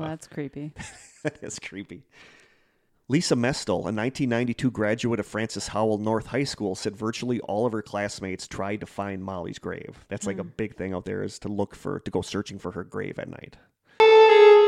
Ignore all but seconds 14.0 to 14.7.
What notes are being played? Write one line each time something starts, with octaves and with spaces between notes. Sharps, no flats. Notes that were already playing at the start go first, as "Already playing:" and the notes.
Already playing: A4
G#4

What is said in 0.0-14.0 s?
That's creepy. That's creepy. Lisa Mestel, a 1992 graduate of Francis Howell North High School, said virtually all of her classmates tried to find Molly's grave. That's like a hmm. big thing out there is to look for, to go searching for her grave at night.